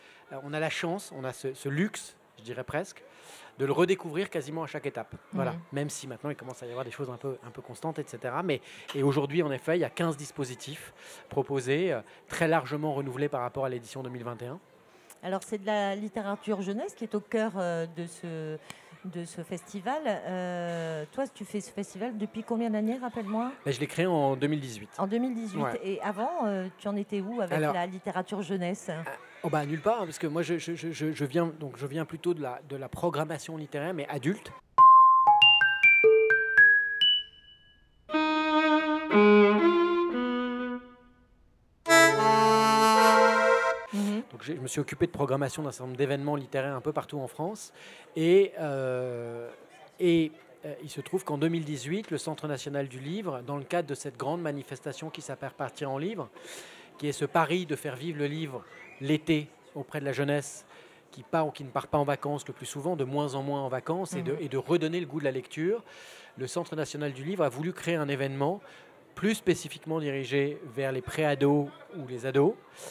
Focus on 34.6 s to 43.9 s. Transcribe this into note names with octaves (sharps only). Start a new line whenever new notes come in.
C6
G#5
F7
G6
D7
A4
G6
G#6
F#7
D#4
G#3
F4
B3
C#3 E4 A4
A3
A#4 C5 E5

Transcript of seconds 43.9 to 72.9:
Mhm. Donc je me suis occupé de programmation d'un certain nombre d'événements littéraires un peu partout en France. Et, euh, et euh, il se trouve qu'en 2018, le Centre national du livre, dans le cadre de cette grande manifestation qui s'appelle Partir en livre, qui est ce pari de faire vivre le livre l'été auprès de la jeunesse qui part ou qui ne part pas en vacances le plus souvent, de moins en moins en vacances, et, de, Mhm. et de redonner le goût de la lecture, le Centre national du livre a voulu créer un événement plus spécifiquement dirigé vers les pré-ados ou les ados.